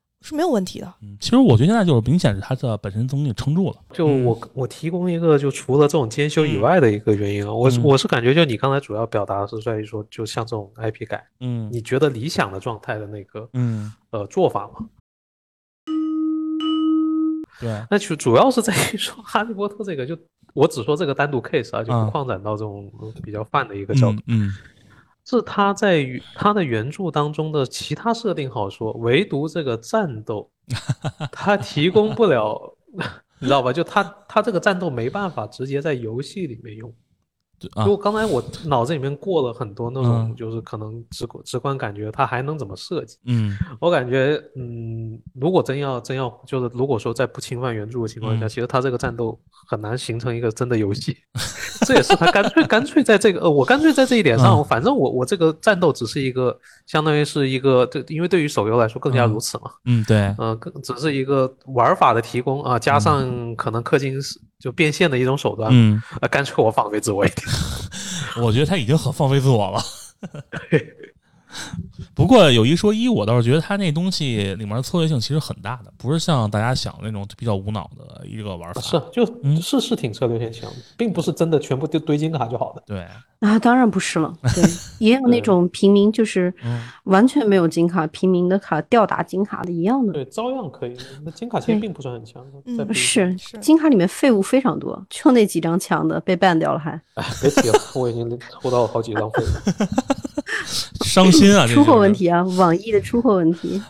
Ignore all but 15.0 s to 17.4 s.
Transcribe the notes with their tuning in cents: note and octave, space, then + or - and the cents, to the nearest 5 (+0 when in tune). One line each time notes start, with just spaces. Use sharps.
D#4 +15
D#4 +25